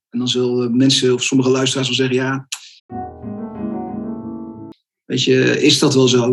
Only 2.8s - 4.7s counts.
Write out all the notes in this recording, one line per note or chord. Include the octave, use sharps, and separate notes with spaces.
E1 E2 D#3 F#4
E1 E2 D#3 G#3
A3
D#2 C#3 E3 G#3
F#3
D#2 C#3 E3 G#3
A3
D#2 C#3 E3
C#3 E3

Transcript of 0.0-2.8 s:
En dan zullen mensen of sommige luisteraars wel zeggen, ja,